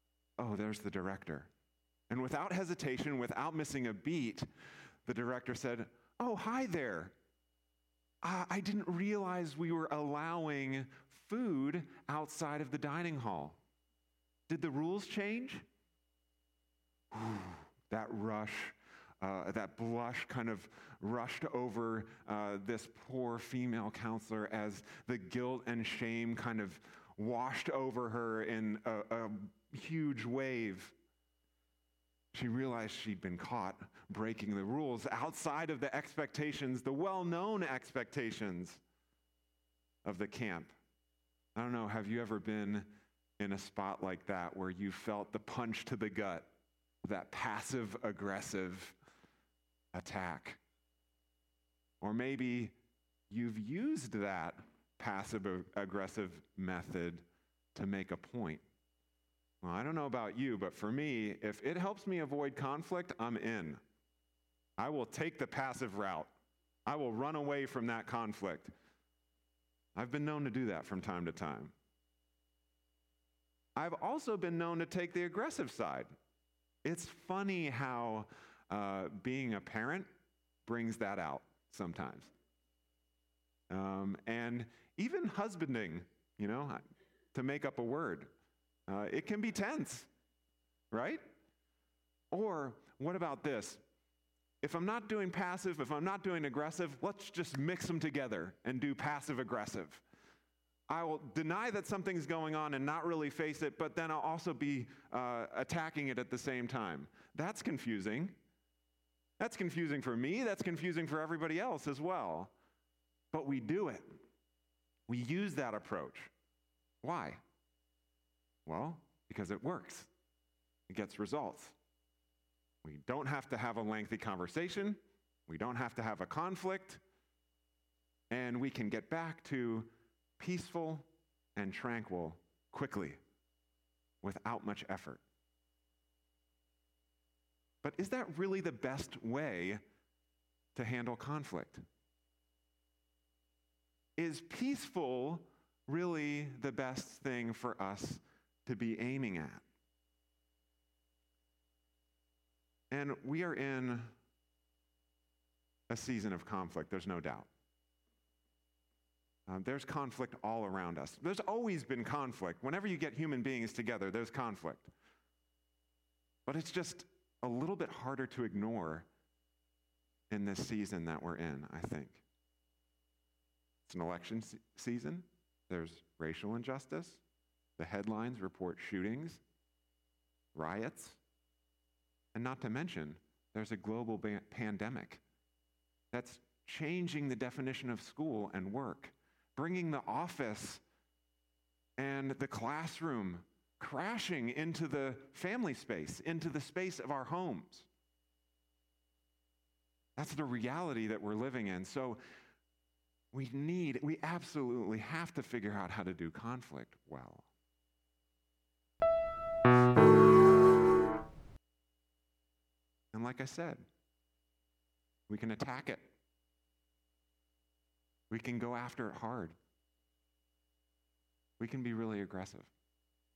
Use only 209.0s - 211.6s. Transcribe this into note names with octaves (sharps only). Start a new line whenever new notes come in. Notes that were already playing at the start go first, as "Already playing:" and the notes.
E5
B2
A2 D#3 A3 F#4